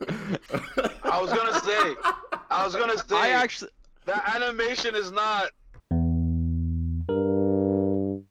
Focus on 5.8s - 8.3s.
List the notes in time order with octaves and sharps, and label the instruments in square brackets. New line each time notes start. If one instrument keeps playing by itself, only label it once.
[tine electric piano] E2
[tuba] G2 [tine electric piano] A#4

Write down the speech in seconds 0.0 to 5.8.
I was gonna say, I was gonna say, I actually, the animation is not.